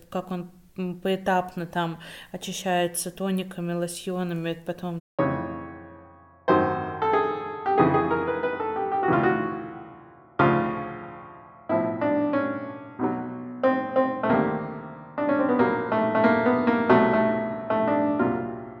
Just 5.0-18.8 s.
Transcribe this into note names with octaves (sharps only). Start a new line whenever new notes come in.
F2 C#3 E3 C#5
G#1 F#2 D#3 F#3 C5
A4
G#4
G4
F2 C#3 E3 G#4
G#4
A#4
B4
B4
A4
G4
G4
F#4
D2 C#3 E3 F4
F#4
D2 C#3 F3 F4
B1 A2 F3 E4
D4
C#4
B1 B2 F#3
C4
C4
A3
D2 C3 D#3 A#3
D4
C#4
C4
B3
A#1 A#2 F#3 A#3
A3
A3
A#3
B3
A#3
C2 B2 F#3 A3
A3
A3
D4
C2 A#2 F#3 F4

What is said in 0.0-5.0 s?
как он поэтапно там очищается тониками, лосьонами, потом